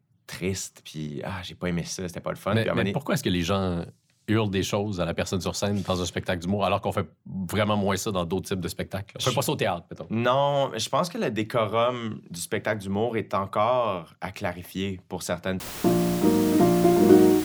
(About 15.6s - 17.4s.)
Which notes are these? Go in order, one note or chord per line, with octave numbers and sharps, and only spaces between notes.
A#1 F4
G#2 F#3 A#3 D#4
D#4
A#1 F4
F4
G#2 F#3 A#3
D#4 F#4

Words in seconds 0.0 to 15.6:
triste. Puis ah, j'ai pas aimé ça, c'était pas le fun. Mais, donné- pourquoi est-ce que les gens hurlent des choses à la personne sur scène dans un spectacle d'humour alors qu'on fait vraiment moins ça dans d'autres types de spectacles? On fait pas ça au théâtre, mettons. Non, je pense que le décorum du spectacle d'humour est encore à clarifier pour certaines